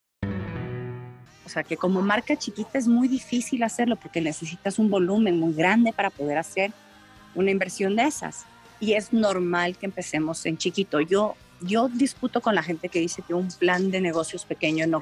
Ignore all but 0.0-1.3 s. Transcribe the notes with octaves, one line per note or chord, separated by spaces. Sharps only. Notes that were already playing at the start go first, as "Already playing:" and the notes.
G2
F#3
A2
E3
B2